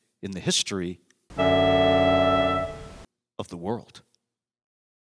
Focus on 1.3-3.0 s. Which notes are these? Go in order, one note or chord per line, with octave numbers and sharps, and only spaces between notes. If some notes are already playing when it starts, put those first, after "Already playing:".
F#2 D3 E5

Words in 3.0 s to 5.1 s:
of the world.